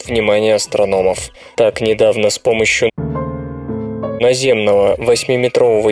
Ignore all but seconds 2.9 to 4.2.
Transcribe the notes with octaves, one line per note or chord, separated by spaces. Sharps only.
D#2 C#3 A3
C5 C6
A2 A3 C4
C#5 C#6